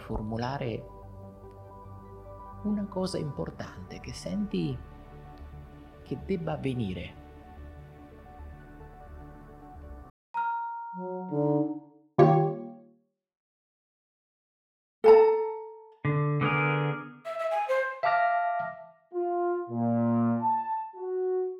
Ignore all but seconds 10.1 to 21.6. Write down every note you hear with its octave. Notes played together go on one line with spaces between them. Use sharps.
A#5 F6
F#3
D3 D#4
D#3 G3 A#3 F4 G4 C#5
A4 A5 A#5
D3
D3 B3 G#4 A#4
E5
E5
G#5
C5
E5 F5 A5 D6 F6 A#6
F4
A#2
A5
F#4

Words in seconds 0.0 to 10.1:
formulare una cosa importante che senti che debba avvenire.